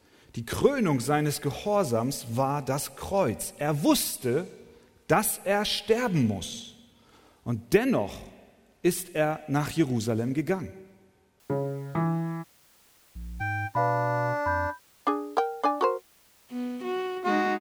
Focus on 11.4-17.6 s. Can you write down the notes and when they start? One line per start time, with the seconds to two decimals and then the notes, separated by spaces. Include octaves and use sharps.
11.50 C#3
11.95 E3
13.15 A#1
13.40 G#2 G5
13.75 B2 D4 B4 F5 B5
14.46 F2 B5 G6
15.07 D4 G#4
15.37 A#4 G5
15.63 D4 D5 G#5
15.81 F#4 A#4 C5
16.51 B3
16.84 F#4
17.25 G#3 D#4 F#4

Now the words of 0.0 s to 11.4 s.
Die Krönung seines Gehorsams war das Kreuz. Er wusste, dass er sterben muss. Und dennoch ist er nach Jerusalem gegangen.